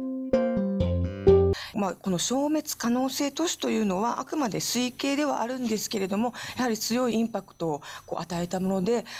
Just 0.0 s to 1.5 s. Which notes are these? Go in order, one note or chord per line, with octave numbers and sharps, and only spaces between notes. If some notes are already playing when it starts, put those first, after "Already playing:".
Already playing: C4 C5
A#3 C5
G3
F2 C5
G2
F2 G4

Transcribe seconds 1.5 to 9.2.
まあ、この消滅可能性都市というのはあくまで推計ではあるんですけれども、やはり強いインパクトをこう与えたもので、